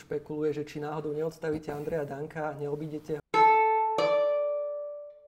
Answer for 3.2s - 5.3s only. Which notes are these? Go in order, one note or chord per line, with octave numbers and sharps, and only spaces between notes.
A4
D5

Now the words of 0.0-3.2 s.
špekuluje, že či náhodou neodstavíte Andreja Danka, neobídete